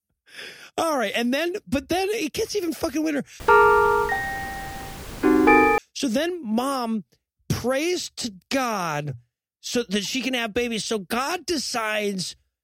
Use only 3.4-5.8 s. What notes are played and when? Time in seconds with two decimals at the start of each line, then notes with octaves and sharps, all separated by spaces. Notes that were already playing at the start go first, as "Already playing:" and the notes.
3.48 G#4 A#4 A5 A#5 D6 F6
4.09 G5 A#6
5.23 C4 D#4 F#4 G4
5.47 A4 A#4 G#5 D#6 A6 D7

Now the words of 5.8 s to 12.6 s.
So then mom prays to God so that she can have babies. So God decides